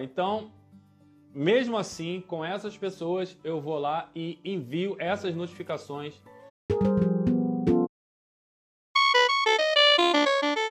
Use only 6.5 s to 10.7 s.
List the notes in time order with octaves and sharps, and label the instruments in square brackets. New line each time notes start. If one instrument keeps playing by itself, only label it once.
[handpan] G#4 A#4
G3 C5
F3 G4
B3
B3 C#4 F4 A4
[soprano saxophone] C#6
B4
C#6
A4
D#5
D5
F4
D4
C#5
D4
A4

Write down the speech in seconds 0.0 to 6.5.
Então, mesmo assim, com essas pessoas, eu vou lá e envio essas notificações